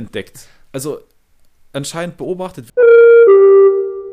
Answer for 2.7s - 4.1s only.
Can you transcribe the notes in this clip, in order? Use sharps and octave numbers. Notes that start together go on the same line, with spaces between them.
B4
A#4
G4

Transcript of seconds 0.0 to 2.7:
entdeckt. Also anscheinend beobachtet